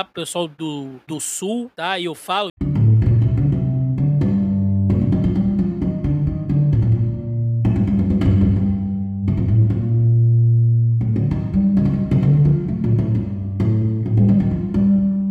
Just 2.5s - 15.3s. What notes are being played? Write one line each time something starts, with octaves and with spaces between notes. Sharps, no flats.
D3
A2
C3
A#2
C3
D3
C3
D3
G2
A#2
D3
D#3
F3
G3
F3
D#3
D3
D#3
D3
A#2
A2
A#2
A2
G2
G2
F2
G2
A2
G2
F2
G2
C3
A#2
A2
A#2
A2
D3
D#3
G3
D#3
D3
D#3
C3
D3
F3
A3
A#2
A2
G2
A2
A2
G3
D#3
D#3
F3
G3